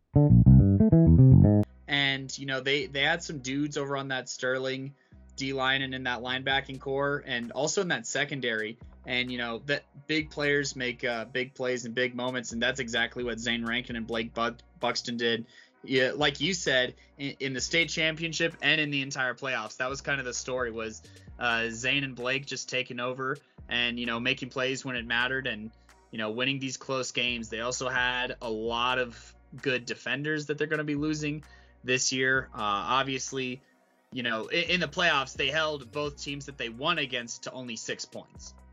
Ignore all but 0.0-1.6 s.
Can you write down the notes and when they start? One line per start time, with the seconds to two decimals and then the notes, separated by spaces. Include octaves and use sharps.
0.16 D3
0.30 A#1
0.46 C2
0.59 G2
0.80 A3
0.92 E3
1.07 E2
1.18 C3
1.32 F#1
1.44 G#2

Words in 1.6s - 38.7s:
and you know they they had some dudes over on that Sterling D line and in that linebacking core, and also in that secondary and you know that big players make uh, big plays in big moments, and that's exactly what Zane Rankin and Blake Buxton did. Yeah, like you said, in, in, the state championship and in the entire playoffs, that was kind of the story. Was uh, Zane and Blake just taking over and you know making plays when it mattered, and you know winning these close games. They also had a lot of good defenders that they're going to be losing this year. Uh, obviously, you know in, in the playoffs they held both teams that they won against to only six points.